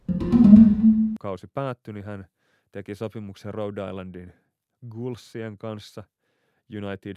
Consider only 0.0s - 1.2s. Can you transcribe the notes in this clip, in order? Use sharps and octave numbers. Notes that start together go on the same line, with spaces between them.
F3
F4
B3
G#3
A3